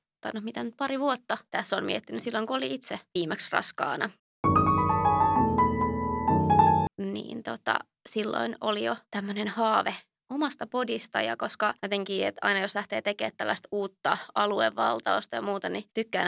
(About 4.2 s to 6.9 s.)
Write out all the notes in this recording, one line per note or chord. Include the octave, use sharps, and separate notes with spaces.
G#1 F#2 D#3 C#6
D#6
C#6
B5
A5
G#5
A5
E2 B2 A3 A5
B5
B5
F#2 D#3 F#3 A3 A5
G#5
A5
G#5